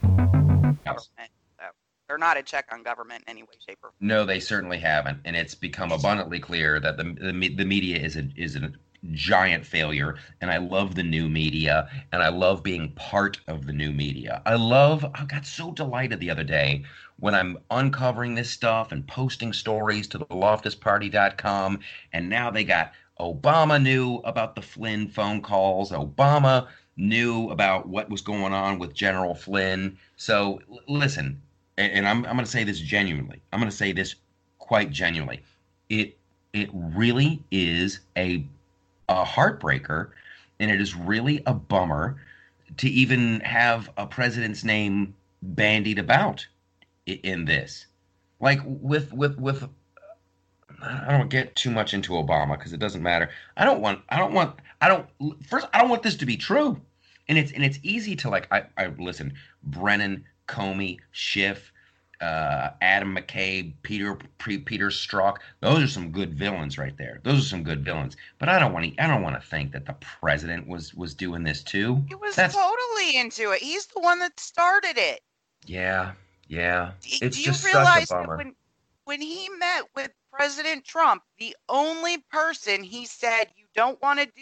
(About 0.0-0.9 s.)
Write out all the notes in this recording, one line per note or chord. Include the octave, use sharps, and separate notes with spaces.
F#2 A3
F#2 B3
D3 C4
F#2 B3
B3